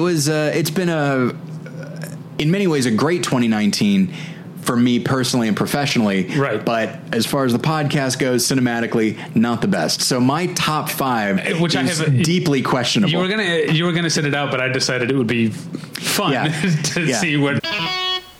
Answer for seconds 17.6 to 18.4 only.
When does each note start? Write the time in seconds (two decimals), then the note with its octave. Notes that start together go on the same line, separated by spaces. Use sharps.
17.64 E4
17.71 G#3
17.79 E3
17.86 F#4